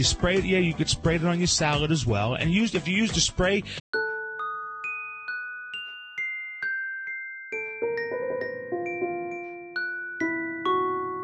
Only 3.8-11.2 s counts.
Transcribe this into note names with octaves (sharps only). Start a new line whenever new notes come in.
A4 F#6
D#6
D#7
F#6
F7
C7
G6
C7
A4 D7
A#4
A#6
B4
C5
B4
B4 A#6
F4
D7
F4
D7
F#6
E4 B6
F#4 C#6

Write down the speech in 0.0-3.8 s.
You spray it. Yeah, you could spray it on your salad as well. And use if you use the spray,